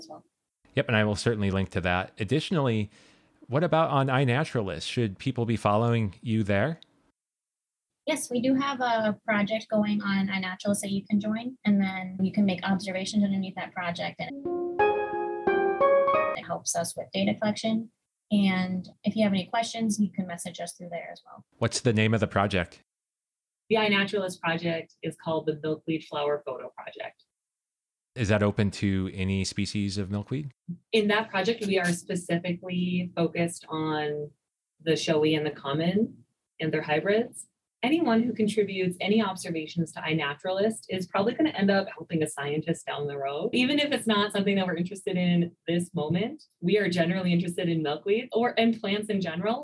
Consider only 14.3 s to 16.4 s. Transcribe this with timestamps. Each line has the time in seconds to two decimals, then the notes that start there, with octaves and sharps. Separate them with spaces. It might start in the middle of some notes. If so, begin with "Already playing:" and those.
Already playing: C#4
14.45 F4
14.79 G#4 C5 G#5
15.13 F4
15.47 F4 G4 G5
15.81 G#4 C#5 C#6
16.07 C#6
16.14 C5 D#5 D#6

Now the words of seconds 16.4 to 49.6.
it helps us with data collection. And if you have any questions, you can message us through there as well. What's the name of the project? The iNaturalist project is called the Milkweed Flower Photo Project. Is that open to any species of milkweed? In that project, we are specifically focused on the showy and the common and their hybrids. Anyone who contributes any observations to iNaturalist is probably going to end up helping a scientist down the road. Even if it's not something that we're interested in this moment, we are generally interested in milkweed or and plants in general.